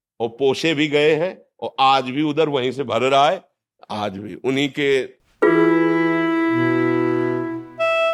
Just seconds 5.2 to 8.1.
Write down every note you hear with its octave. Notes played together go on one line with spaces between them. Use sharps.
E3 E4 F4 G#4 B4
B2
E5